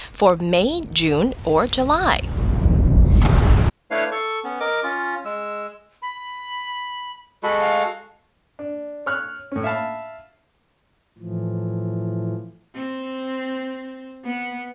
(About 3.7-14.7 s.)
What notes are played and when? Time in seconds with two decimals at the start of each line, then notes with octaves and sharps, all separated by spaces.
3.91 A3 D4 E4 B4 C#5 F5
4.11 A4 C#6
4.44 B3 C#4
4.60 A#4 D#5 D6
4.83 C#4 F4
5.25 G#3 E6
6.02 B5
7.43 G#3 F#4 A4 B5
7.61 F5
8.59 D4
9.06 C#5 F6 F#6
9.52 A2 C#4
9.64 E5 F5 A5 B5
11.18 A2 E3 F3
12.75 C4
14.25 B3